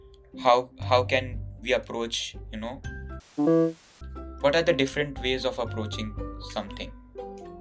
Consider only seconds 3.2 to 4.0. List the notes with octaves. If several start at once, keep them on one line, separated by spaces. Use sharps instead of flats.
D3
E3